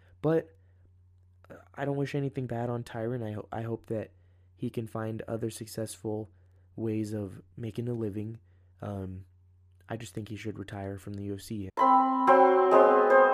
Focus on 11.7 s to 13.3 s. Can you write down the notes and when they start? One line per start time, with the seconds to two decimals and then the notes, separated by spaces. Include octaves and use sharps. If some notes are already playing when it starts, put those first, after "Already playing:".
11.77 C4 B5 C6
12.27 F#3 C4 G5 C6
12.71 G#3 B3 C4 C6
13.10 C5